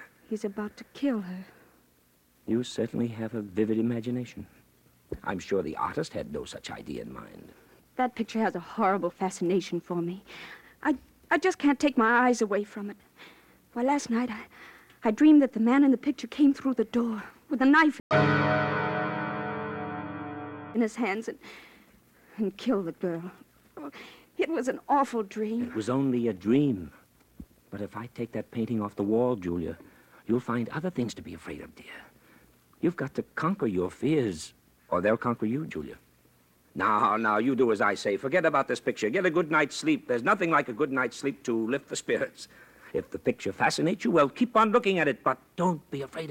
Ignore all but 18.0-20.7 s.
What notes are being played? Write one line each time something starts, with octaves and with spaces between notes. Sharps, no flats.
F1 G#2 D3 D#5